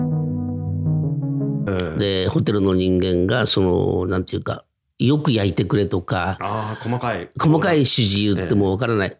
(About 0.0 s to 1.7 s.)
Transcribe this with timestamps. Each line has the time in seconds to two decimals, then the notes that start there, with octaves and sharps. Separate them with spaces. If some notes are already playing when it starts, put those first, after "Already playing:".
Already playing: G2 D#3 B3
0.12 D#3
0.30 G2
0.48 B3
0.67 G2
0.86 D#3
1.03 C#3
1.22 C#4
1.40 G#3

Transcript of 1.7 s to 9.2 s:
でホテルの人間がそのなんていうかよく焼いてくれとか、ああ、細かい。細かい指示言ってもわからない。